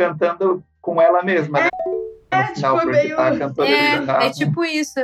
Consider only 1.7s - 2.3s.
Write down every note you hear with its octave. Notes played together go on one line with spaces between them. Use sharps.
F#5
E5
F#4
A4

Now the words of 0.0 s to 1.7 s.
cantando com ela mesma, né?